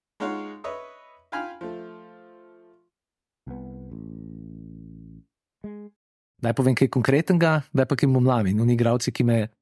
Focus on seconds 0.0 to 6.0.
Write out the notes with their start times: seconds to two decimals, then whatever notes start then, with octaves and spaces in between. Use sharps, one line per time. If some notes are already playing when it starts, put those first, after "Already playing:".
0.20 G#3 D#4 F4 C#5 F5 F#5
0.64 B4 C#5 D#5 E5
1.32 F4 F5 G5 G#5 B5 F6
1.61 F3 A3
3.47 C2 B3
3.91 A1
5.64 G#3